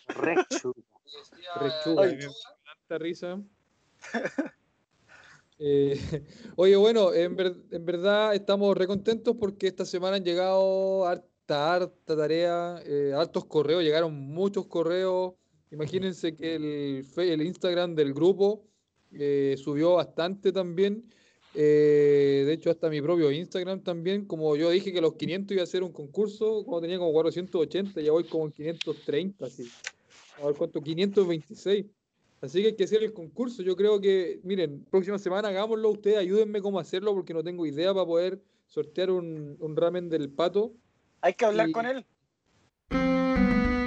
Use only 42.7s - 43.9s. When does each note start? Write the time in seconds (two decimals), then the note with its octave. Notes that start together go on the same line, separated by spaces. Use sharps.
42.91 F3 C4
43.36 G3 B3
43.51 A3
43.64 D4